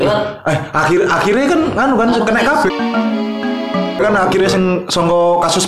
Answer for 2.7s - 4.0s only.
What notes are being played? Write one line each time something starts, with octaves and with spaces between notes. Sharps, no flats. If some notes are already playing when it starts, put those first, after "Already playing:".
Already playing: D4 F#4 A#4 D5
A#3
A3
C#4 E4 G#4
B3
F#3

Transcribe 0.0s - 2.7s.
Eh, akhir akhirnya kan nganu kan kena kabeh